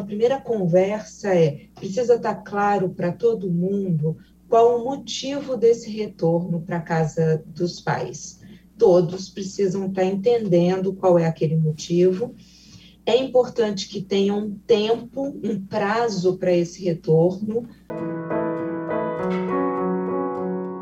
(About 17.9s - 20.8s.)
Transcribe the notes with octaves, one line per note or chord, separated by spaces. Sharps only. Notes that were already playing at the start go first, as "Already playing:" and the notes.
Already playing: E3 A3 E4 B4 D#5
E3
A3 E4 B4 D#5
E3
A3 E4 B4 D#5
F#3
C#4 F#4 B4
F#3
C#4 F#4 B4
F#3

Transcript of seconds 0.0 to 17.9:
primeira conversa é: precisa estar claro para todo mundo qual o motivo desse retorno para a casa dos pais. Todos precisam estar entendendo qual é aquele motivo. É importante que tenham um tempo, um prazo para esse retorno,